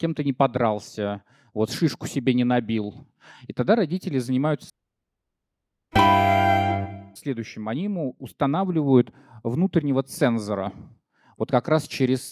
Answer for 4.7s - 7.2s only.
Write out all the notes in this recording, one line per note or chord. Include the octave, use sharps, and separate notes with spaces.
G2 E4 E5 F5 G5 B5